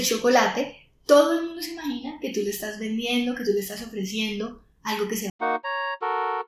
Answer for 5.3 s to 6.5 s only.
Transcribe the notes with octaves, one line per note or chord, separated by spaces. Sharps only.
A#3 D#4 F#4 F#5
C#5 A#5
F#4 A4 A#4